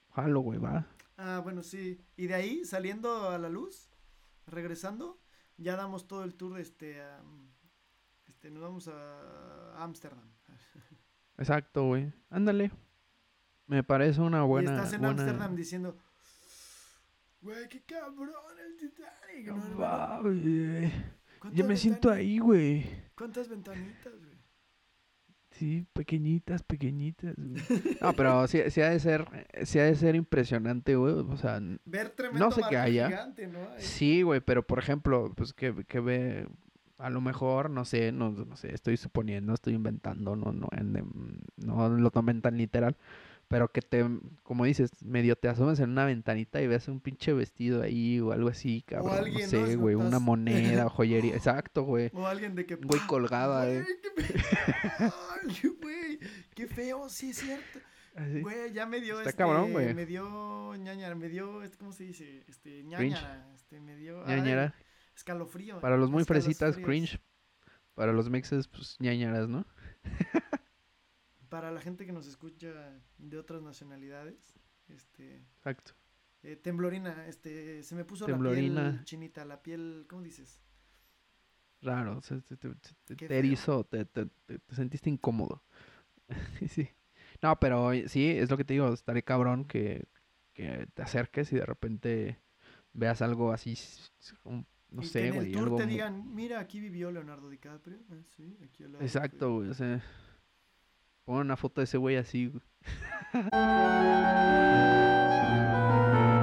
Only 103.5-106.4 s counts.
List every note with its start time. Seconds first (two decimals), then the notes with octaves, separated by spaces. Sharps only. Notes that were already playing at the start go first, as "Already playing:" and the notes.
103.52 A3 G5
103.68 G5
103.76 F#3
103.84 F#5
104.00 F#3 G#5
104.11 G5
104.23 F#3 G5
104.35 G5
104.47 D4
104.71 B2
104.95 F#3
105.18 F#3
105.30 G#5
105.42 A#2 G5
105.65 A#2
105.73 B4
105.89 B3 A#4
106.12 A#2 A4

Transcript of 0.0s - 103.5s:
jalo, güey, va. Ah, bueno, sí. Y de ahí, saliendo a la luz, regresando, ya damos todo el tour de este, este, nos vamos a Ámsterdam. Exacto, güey. Ándale. Me parece una buena. Y estás en Ámsterdam diciendo, Güey, qué cabrón el Titanic. No, va, güey. Yo me siento ahí, güey. ¿Cuántas ventanitas, güey? Sí, pequeñitas, pequeñitas, güey. No, pero sí, sí, ha de ser, sí ha de ser impresionante, güey. O sea, ver tremendo no sé qué haya. Gigante, ¿no? Sí, güey, pero por ejemplo, pues que, que ve, a lo mejor, no sé, no, no sé, estoy suponiendo, estoy inventando, no, no, no lo tomen tan literal pero que te, como dices, medio te asomes en una ventanita y veas un pinche vestido ahí o algo así, cabrón. O alguien, no sé, güey, una moneda, joyería, exacto, güey. O alguien de que... Güey colgada, eh. Qué, güey, qué feo, sí es cierto. Güey, ya me dio Está este, cabrón, güey. Me dio ñañara, me dio, este, ¿cómo se dice? Este, ñañara, este, me dio... ñañara. Escalofrío. Para los muy fresitas, cringe. Para los mexes, pues ñañaras, ¿no? para la gente que nos escucha de otras nacionalidades, este... Exacto. Eh, temblorina, este, se me puso la piel chinita, la piel, ¿cómo dices? Raro, te, te, te erizó, te, sentiste incómodo. sí. No, pero sí, es lo que te digo, estaré cabrón que, que te acerques y de repente veas algo así, no sé, güey. En el tour te digan, mira, aquí vivió Leonardo DiCaprio. Ah, sí, aquí al lado Exacto, güey, o sea... Pon una foto de ese güey así.